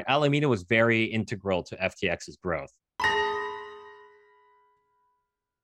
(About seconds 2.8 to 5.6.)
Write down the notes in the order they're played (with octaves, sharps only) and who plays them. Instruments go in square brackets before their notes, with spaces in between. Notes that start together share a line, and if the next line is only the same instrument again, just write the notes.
[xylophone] G#4 A5 C6 [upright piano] B5 A#6